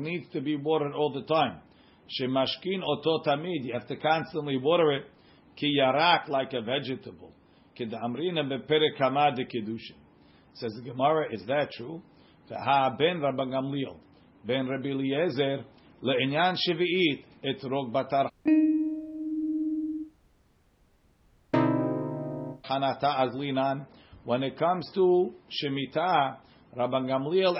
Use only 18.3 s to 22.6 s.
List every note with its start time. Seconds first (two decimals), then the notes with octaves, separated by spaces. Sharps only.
18.46 D4 D#4
21.53 B2 D3 C4 D#4 E4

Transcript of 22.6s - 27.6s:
hanata azlinan. When it comes to Shemitah, Rabban Gamliel